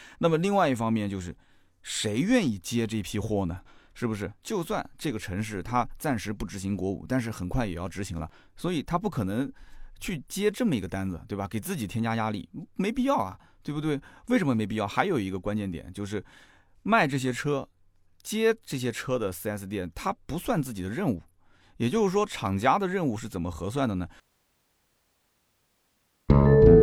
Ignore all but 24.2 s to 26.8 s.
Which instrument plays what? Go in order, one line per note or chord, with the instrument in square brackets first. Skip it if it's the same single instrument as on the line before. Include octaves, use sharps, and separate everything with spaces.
[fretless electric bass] C#2
[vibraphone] A4
[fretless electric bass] A1 E2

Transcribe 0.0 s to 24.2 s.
那么另外一方面就是。谁愿意接这批货呢？是不是？就算这个城市它暂时不执行国五，但是很快也要执行了，所以他不可能去接这么一个单子，对吧？给自己添加压力，没必要啊，对不对？为什么没必要？还有一个关键点就是，卖这些车、接这些车的 4S 店，它不算自己的任务。也就是说，厂家的任务是怎么核算的呢？